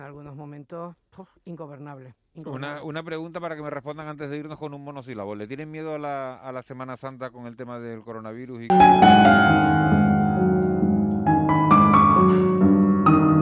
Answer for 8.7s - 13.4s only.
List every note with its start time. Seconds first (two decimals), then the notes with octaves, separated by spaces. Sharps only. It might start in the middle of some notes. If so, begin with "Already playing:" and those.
Already playing: F#3 G5
8.80 G#5
9.02 G#2 F#5
9.25 F5
9.47 D#3
9.92 G#2
10.37 F#3
10.82 G#2
11.26 D#3 G#5
11.49 B5
11.71 G#2 D6
11.94 C#6
12.16 F#3
12.61 G2
13.06 D#3 D#6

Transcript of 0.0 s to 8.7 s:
algunos momentos, puf, ingobernable. Una, una pregunta para que me respondan antes de irnos con un monosílabo. ¿Le tienen miedo a la, a la Semana Santa con el tema del coronavirus y